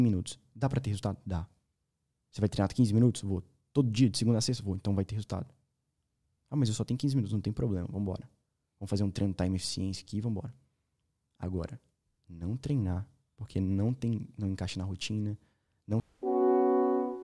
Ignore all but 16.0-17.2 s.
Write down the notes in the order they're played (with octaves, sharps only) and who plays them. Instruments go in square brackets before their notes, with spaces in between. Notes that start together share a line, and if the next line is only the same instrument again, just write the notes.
[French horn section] B3 C#4 F#4